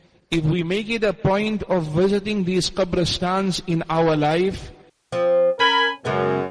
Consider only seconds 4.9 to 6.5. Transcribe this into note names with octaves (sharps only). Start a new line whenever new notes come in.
F3 C4
C#4 A#4 G#5 B5
F#2 C#3 G#3 B3